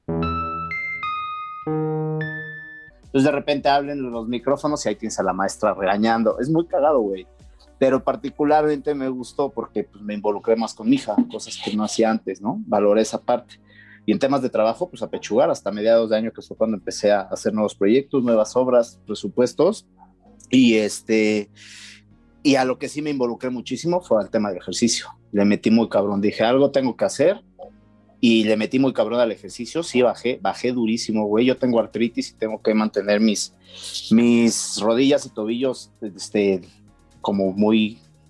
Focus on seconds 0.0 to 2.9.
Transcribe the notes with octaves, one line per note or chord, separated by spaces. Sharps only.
E2
E6
C7
D#6
D#3
A6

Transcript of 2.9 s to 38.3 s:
Entonces de repente hablen los micrófonos y ahí tienes a la maestra regañando. Es muy cagado, güey. Pero particularmente me gustó porque pues, me involucré más con mi hija, cosas que no hacía antes, ¿no? Valoré esa parte. Y en temas de trabajo, pues a pechugar hasta mediados de año, que fue cuando empecé a hacer nuevos proyectos, nuevas obras, presupuestos. Y este, y a lo que sí me involucré muchísimo fue al tema del ejercicio. Le metí muy cabrón, dije, algo tengo que hacer. Y le metí muy cabrón al ejercicio, sí bajé, bajé durísimo, güey. Yo tengo artritis y tengo que mantener mis, mis rodillas y tobillos este, como muy